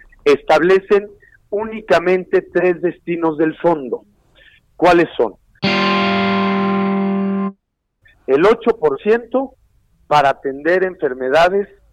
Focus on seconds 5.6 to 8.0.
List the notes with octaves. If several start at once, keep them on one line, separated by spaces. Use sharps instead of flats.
G3 F4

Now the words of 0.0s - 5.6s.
establecen únicamente tres destinos del fondo. ¿Cuáles son?